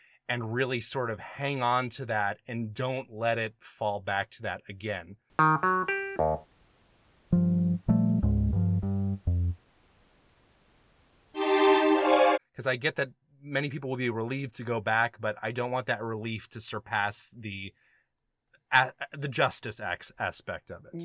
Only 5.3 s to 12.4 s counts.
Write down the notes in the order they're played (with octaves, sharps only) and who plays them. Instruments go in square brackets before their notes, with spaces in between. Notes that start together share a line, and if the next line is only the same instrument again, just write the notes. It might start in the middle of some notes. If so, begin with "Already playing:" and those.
[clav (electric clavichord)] D#3
F#3
G4
D#2
[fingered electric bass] G2 F3
A#2 F3 G3 A3
C#2 G#2 G#3
G2 F3
G2
F2
[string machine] D#4 G4 A5 C6
C5 D5 F5 G#5 C#6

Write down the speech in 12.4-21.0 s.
Because I get that many people will be relieved to go back, but I don't want that relief to surpass the a- the justice aspect of it.